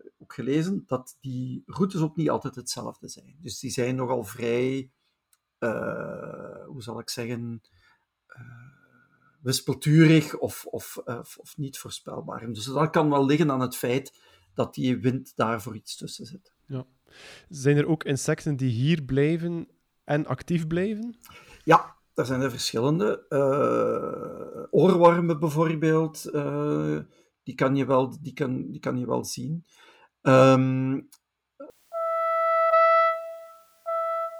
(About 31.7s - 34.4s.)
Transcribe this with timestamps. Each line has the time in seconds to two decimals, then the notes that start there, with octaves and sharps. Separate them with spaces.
31.94 E5
32.72 E5
33.87 E5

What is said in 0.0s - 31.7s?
ook gelezen dat die routes ook niet altijd hetzelfde zijn. Dus die zijn nogal vrij, hoe zal ik zeggen, wispelturig of, of, of, of, niet voorspelbaar. Dus dat kan wel liggen aan het feit dat die wind daar voor iets tussen zit. Ja. Zijn er ook insecten die hier blijven en actief blijven? Ja, er zijn er verschillende. Uh, oorwormen bijvoorbeeld, uh, die, kan je wel, die, kan, die kan je wel zien. Um,